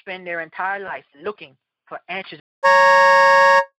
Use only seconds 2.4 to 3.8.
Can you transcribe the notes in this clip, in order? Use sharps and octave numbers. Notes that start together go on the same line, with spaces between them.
C#5 A#5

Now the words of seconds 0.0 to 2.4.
spend their entire life looking for answers